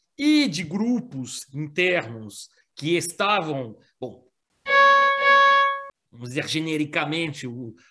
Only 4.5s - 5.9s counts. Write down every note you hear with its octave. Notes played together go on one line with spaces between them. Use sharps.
C#5
C#5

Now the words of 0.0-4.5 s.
e de grupos internos que estavam, bom,